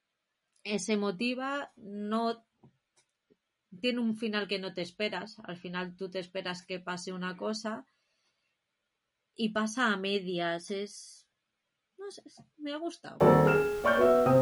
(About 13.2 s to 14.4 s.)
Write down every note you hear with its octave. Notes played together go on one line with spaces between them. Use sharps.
D#1 D#2 C4 F#4 A4 D5
G#4 F6 E7
C#5 D5 C#6 F6 G6
B3 F#4 E5
C3 C4 G5 D#6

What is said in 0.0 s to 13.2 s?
Se motiva, no tiene un final que no te esperas. Al final tú te esperas que pase una cosa y pasa a medias. Es. No sé, me ha gustado.